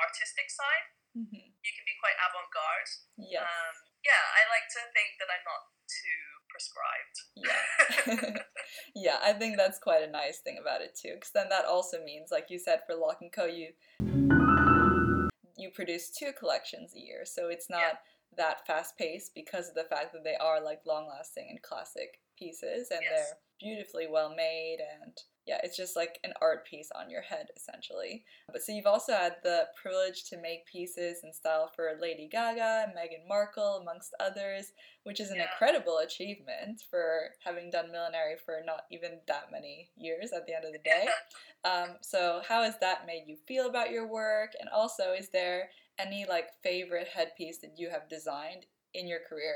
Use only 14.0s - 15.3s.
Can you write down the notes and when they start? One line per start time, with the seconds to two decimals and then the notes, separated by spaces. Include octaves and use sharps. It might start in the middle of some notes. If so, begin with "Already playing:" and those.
Already playing: E1
14.12 C#3
14.30 E2 F#6
14.40 D#6
14.48 E1 E6
14.57 F#6
14.66 A#2 E6
14.75 F#6
14.82 F#3 E6
15.03 A#2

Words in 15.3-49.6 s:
you produce two collections a year, so it's not that fast paced because of the fact that they are like long lasting and classic pieces, and Yes. they're beautifully well made, and yeah, it's just like an art piece on your head essentially. But so you've also had the privilege to make pieces in style for Lady Gaga, Meghan Markle, amongst others which is an Yeah. incredible achievement for having done millinery for not even that many years at the end of the day. Um, so, how has that made you feel about your work? And also, is there any like favorite headpiece that you have designed in your career,